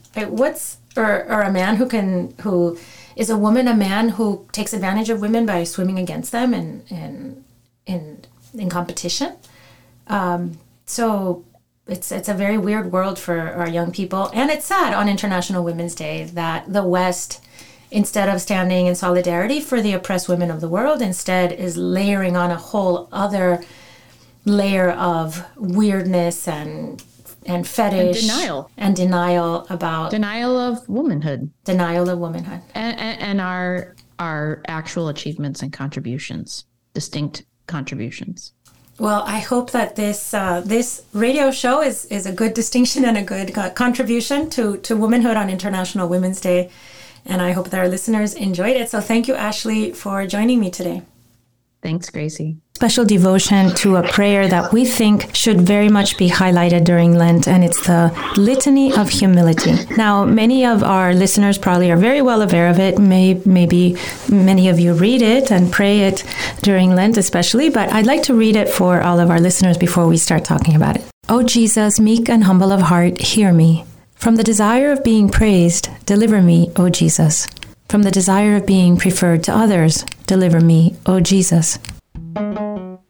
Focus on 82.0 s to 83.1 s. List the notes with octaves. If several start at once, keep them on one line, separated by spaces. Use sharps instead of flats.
E3
G#3
F#3
G#3
F#3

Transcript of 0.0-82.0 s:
What's or, or a man who can who is a woman a man who takes advantage of women by swimming against them in in in, in competition? Um, so it's it's a very weird world for our young people, and it's sad on International Women's Day that the West, instead of standing in solidarity for the oppressed women of the world, instead is layering on a whole other layer of weirdness and and fetish and denial. and denial about denial of womanhood. Denial of womanhood. And, and, and our our actual achievements and contributions distinct contributions. Well, I hope that this uh, this radio show is, is a good distinction and a good contribution to, to womanhood on International Women's Day. And I hope that our listeners enjoyed it. So thank you, Ashley, for joining me today. Thanks, Grazie special devotion to a prayer that we think should very much be highlighted during Lent, and it's the Litany of Humility. Now, many of our listeners probably are very well aware of it. May, maybe many of you read it and pray it during Lent, especially, but I'd like to read it for all of our listeners before we start talking about it. O Jesus, meek and humble of heart, hear me. From the desire of being praised, deliver me, O Jesus. From the desire of being preferred to others, deliver me, O Jesus